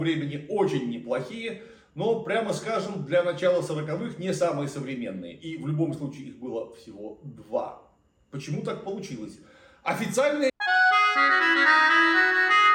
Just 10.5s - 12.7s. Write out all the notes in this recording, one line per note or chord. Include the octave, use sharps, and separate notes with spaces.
G#5
F#5
G#4
C#4
F#4
E4
C#4
D#4
E4
F#4
F#4
G#4